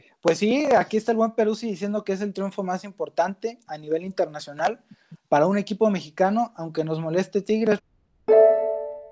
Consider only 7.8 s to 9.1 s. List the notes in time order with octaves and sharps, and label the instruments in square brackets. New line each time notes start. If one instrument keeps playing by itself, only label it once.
[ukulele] A4 D5 E5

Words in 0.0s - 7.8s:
Pues sí, aquí está el buen Peruzzi diciendo que es el triunfo más importante a nivel internacional para un equipo mexicano, aunque nos moleste Tigres.